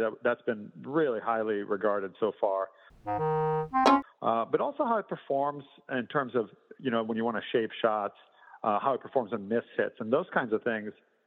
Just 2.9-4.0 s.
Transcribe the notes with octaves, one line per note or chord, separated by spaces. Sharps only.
G#2
D#3
C4
C4 C#4 F4 C#5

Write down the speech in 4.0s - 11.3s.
Uh, but also how it performs in terms of you know when you want to shape shots, uh, how it performs in miss hits and those kinds of things.